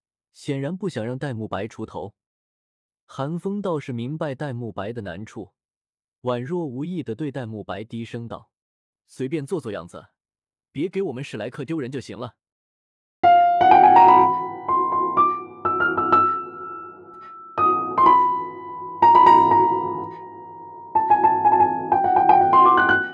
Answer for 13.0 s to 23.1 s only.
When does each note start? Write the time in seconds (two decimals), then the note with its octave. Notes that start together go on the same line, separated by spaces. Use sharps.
13.23 F5
13.61 F#5
13.71 G5
13.83 G#5
13.96 A#5
14.08 B5
14.68 C6
14.92 C6
15.17 D6
15.65 E6
15.80 F6
15.97 E6
16.12 E6
17.58 D#6
17.98 C6
18.06 B5
19.02 A#5
19.15 B5
19.26 A#5
19.51 A#5
20.95 A5
21.10 G#5
21.24 A5
21.45 G#5
21.52 A5
21.60 G#5
21.92 G5
22.04 F#5
22.16 G5
22.29 G5
22.41 F#5
22.53 C6
22.65 D6
22.77 F#6
22.89 F#6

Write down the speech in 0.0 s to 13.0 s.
显然不想让戴沐白出头，韩风倒是明白戴沐白的难处，宛若无意的对戴沐白低声道：“随便做做样子，别给我们史莱克丢人就行了。”